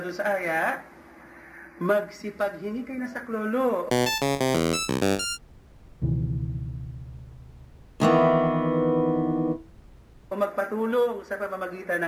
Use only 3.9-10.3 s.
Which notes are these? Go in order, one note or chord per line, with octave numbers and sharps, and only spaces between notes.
B2
A5
C#3
C3
E2
E6
C2
G2
F6
C#2 B2 D#3 E3
F2 D#3 E3 B3